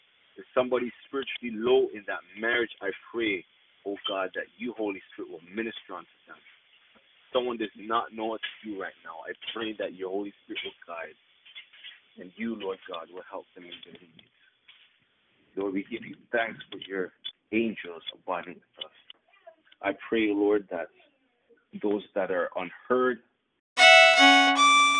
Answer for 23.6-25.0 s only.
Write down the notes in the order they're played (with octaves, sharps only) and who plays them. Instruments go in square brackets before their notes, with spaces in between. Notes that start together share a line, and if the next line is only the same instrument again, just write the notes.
[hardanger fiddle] E5 F#5
C#4 F#5
D6